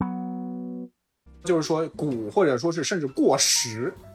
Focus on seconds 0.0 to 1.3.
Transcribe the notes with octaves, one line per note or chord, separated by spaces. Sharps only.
F#3 B3